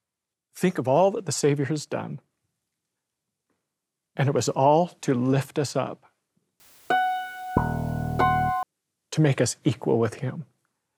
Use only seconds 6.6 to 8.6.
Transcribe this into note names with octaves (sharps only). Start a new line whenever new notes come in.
F#5
D#1
F#5 C6